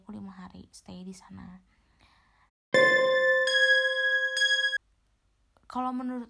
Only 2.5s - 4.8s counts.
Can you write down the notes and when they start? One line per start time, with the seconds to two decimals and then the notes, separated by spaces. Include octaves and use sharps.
2.74 C5 A6
3.47 G#6
4.37 G#6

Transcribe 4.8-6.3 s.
Kalau menurut